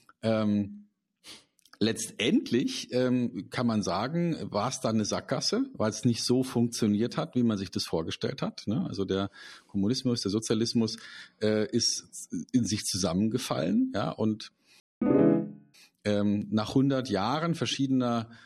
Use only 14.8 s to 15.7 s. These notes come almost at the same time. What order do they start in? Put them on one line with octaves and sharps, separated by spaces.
B3 D4 C#3 G#3 E3